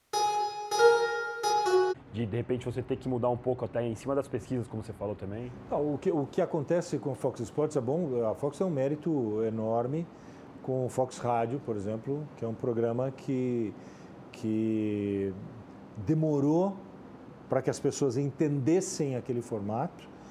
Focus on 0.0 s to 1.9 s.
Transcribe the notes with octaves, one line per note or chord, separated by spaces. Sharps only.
G#4
G#4
A#4
G#4
F#4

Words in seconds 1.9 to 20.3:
De, de repente, você ter que mudar um pouco até em cima das pesquisas, como você falou também? Não, o, que, o que acontece com a Fox Sports é bom. A Fox tem um mérito enorme com o Fox Rádio, por exemplo, que é um programa que, que demorou para que as pessoas entendessem aquele formato,